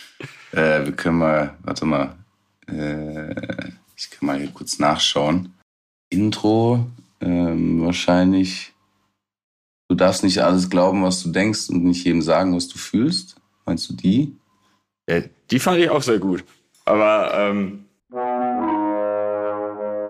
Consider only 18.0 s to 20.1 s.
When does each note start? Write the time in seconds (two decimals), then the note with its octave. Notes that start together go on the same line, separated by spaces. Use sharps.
18.12 B2 B3
18.40 B3
18.53 G#2
18.60 E4
18.67 D#4
19.76 G#2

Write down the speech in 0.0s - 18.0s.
äh, wir können mal, warte mal, äh, ich kann mal hier kurz nachschauen. Intro, ähm, wahrscheinlich. Du darfst nicht alles glauben, was du denkst und nicht jedem sagen, was du fühlst. Meinst du die? Ja, die fand ich auch sehr gut. Aber ähm,